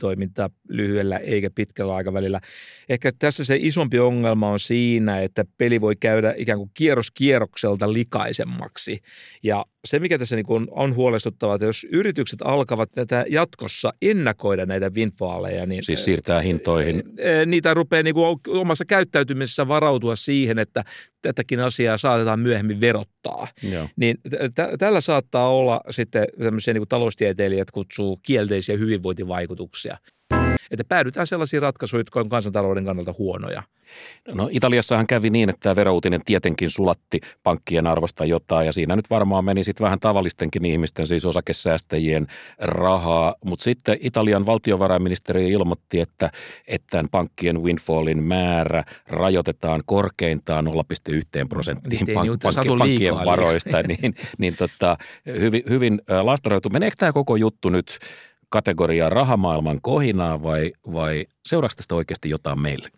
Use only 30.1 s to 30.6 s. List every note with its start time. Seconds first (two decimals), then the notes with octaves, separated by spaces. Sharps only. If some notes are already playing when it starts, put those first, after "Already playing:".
30.31 E2 B2 G#3 C4 E4